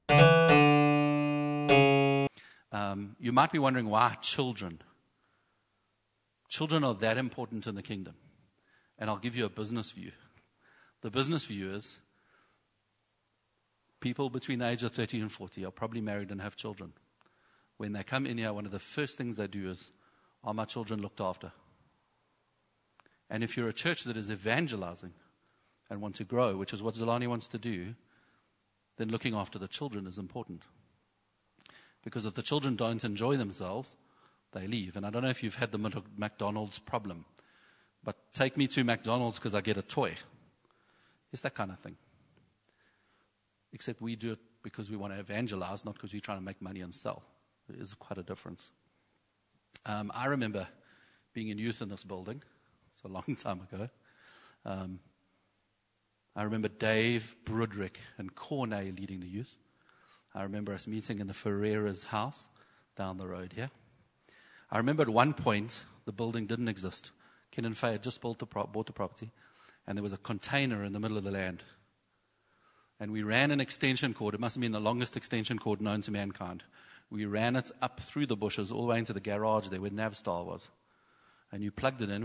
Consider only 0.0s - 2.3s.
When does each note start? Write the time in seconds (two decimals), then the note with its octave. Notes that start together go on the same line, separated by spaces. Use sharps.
0.09 D3
0.18 E3
0.49 D3
1.69 C#3